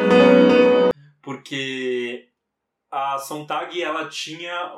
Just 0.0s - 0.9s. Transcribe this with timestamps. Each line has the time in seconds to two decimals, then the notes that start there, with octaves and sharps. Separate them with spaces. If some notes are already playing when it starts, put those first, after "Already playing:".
Already playing: F#3 G#3 B3 D#4
0.11 B3
0.20 C#4
0.49 B3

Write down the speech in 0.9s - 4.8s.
uhum. porque a Sontag ela tinha